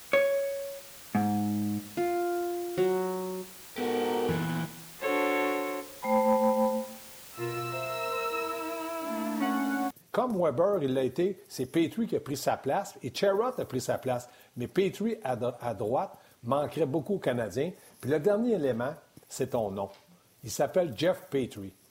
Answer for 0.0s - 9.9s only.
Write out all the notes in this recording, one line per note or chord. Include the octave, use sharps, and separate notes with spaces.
C#5
G#2
F4
F#3
G#2 B3 F#4 G4 A4 A#4
E2 A#2 E3
D4 F#4 A4 C5 C#5
A3 C5 G5 A5 B5
B2 F4 A#4 E6
A#4 C5 E5
E4
A3 A#3 D4
C#4 F#5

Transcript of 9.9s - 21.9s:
Comme Weber, il l'a été, c'est Petru qui a pris sa place et Cherrott a pris sa place. Mais Petru, à, à droite, manquerait beaucoup aux Canadiens. Puis le dernier élément, c'est ton nom. Il s'appelle Jeff Petrie.